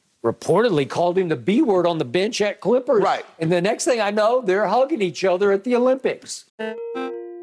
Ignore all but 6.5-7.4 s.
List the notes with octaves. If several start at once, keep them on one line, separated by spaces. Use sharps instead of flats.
A3 A#4
A#4
C4 F4
F4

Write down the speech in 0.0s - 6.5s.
reportedly called him the B word on the bench at Clippers. Right. And the next thing I know, they're hugging each other at the Olympics.